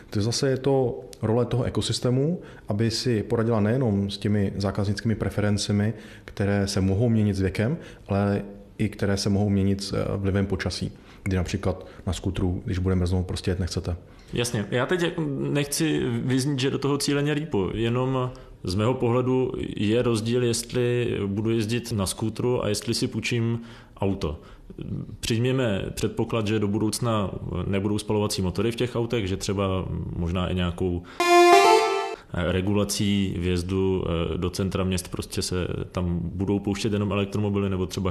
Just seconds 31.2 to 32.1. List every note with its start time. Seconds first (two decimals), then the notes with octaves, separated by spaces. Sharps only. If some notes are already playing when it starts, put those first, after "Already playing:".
Already playing: F4
31.53 G4
31.65 A4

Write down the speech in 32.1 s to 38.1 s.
regulací vjezdu eh, do centra měst prostě se tam budou pouštět jenom elektromobily nebo třeba